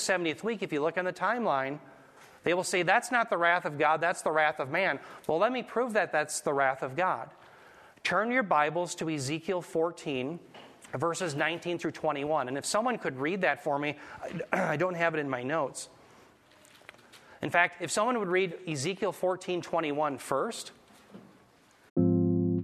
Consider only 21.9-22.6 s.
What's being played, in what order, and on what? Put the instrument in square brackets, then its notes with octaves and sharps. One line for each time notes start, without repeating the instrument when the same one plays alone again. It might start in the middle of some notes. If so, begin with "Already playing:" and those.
[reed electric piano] G#2 F3 G#3 C4 F4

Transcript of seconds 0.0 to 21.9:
70th week, if you look on the timeline, They will say, That's not the wrath of God, that's the wrath of man. Well, let me prove that that's the wrath of God. Turn your Bibles to Ezekiel 14, verses 19 through 21. And if someone could read that for me, I don't have it in my notes. In fact, if someone would read Ezekiel 14, 21 first,